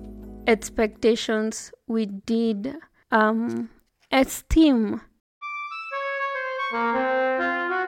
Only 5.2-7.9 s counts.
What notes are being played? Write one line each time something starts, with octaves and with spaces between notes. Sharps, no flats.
D6
E6
C#5
C#5
C5
C#6
A#3
C4
F4
F#4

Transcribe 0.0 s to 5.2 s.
expectations, we did um esteem.